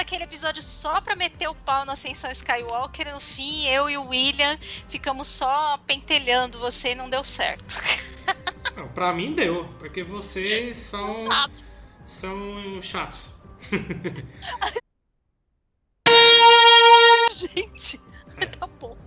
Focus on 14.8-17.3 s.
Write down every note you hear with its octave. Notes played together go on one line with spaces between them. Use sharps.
A#4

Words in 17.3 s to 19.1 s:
gente. Tá bom.